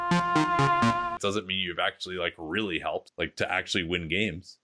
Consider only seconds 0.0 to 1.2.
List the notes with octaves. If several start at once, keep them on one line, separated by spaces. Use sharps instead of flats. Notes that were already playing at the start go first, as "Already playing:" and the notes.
Already playing: F4
F3
D#3
C#3
A#2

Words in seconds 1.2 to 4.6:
doesn't mean you've actually like really helped, like to actually win games.